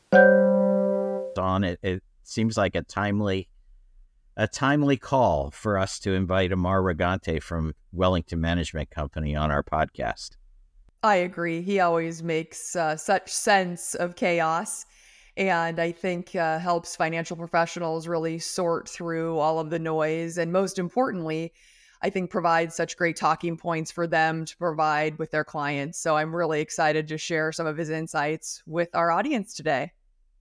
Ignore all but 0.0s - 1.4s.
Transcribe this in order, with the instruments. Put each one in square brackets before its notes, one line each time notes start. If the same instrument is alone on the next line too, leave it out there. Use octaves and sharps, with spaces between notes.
[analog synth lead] G3 [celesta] C5 [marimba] C#5 F#5 G6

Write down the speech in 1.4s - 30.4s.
on, it, it seems like a timely a timely call for us to invite Amar Reganti from Wellington Management Company on our podcast. I agree. He always makes uh, such sense of chaos and I think uh, helps financial professionals really sort through all of the noise. And most importantly, I think provides such great talking points for them to provide with their clients. So I'm really excited to share some of his insights with our audience today.